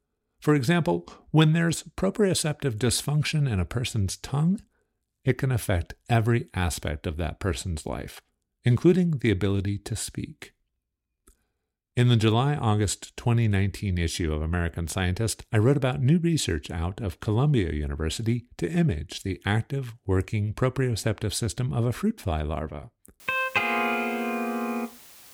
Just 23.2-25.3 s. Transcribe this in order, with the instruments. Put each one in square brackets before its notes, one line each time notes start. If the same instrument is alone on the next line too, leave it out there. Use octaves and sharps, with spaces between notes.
[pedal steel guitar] C5
A#3 B3 F4 G#4 C5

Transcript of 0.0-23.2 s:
For example, when there's proprioceptive dysfunction in a person's tongue, it can affect every aspect of that person's life, including the ability to speak. In the July August 2019 issue of American Scientist, I wrote about new research out of Columbia University to image the active, working proprioceptive system of a fruit fly larva.